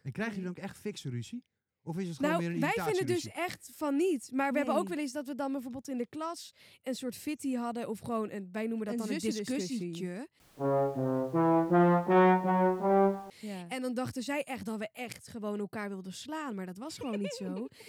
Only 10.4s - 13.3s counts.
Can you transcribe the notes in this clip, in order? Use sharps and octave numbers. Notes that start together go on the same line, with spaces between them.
C#3
C3
E3
F3
F#3
F#3
G3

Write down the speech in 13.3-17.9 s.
Ja. En dan dachten zij echt dat we echt gewoon elkaar wilden slaan. Maar dat was gewoon niet zo.